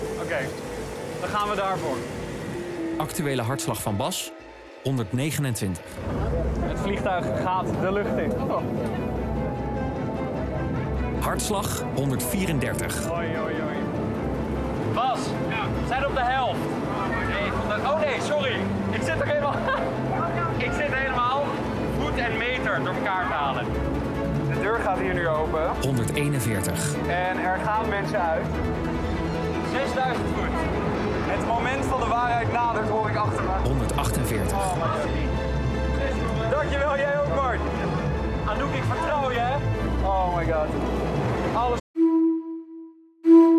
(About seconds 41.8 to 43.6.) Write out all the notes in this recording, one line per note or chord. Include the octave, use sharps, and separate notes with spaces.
E4
E4